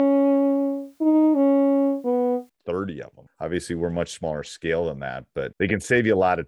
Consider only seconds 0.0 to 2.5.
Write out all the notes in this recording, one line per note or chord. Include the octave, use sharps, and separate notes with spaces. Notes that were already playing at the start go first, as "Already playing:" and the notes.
Already playing: C#4
D#4
C#4
B3